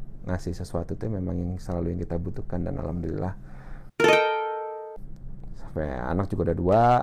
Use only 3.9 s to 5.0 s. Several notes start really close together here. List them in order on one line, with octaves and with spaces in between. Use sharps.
A#4 A4 D#5 G5